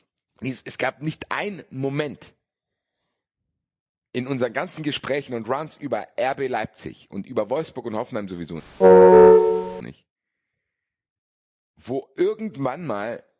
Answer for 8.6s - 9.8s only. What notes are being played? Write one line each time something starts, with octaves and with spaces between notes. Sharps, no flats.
F#3 A#4
A4